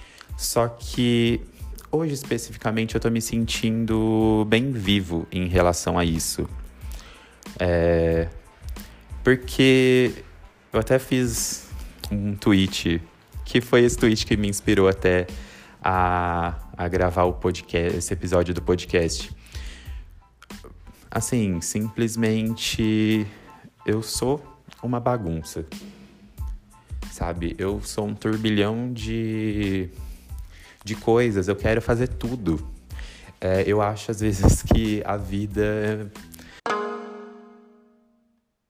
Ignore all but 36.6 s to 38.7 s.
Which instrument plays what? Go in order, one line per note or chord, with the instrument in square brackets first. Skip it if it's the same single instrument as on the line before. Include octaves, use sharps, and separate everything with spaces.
[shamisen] G#3 A#3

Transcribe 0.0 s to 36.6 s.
Só que hoje especificamente eu tô me sentindo bem vivo em relação a isso. É... Porque eu até fiz um tweet, que foi esse tweet que me inspirou até a, a gravar o podcast, esse episódio do podcast. Assim, simplesmente eu sou uma bagunça. Sabe? Eu sou um turbilhão de, de coisas, eu quero fazer tudo. É, eu acho às vezes que a vida